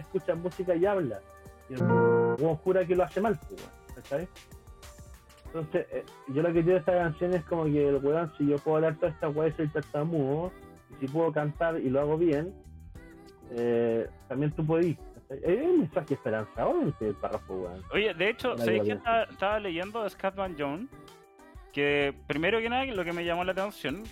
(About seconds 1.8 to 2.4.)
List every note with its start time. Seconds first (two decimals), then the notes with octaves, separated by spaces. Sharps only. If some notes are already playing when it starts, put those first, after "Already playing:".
Already playing: A#2 F3 G#3
1.89 A#4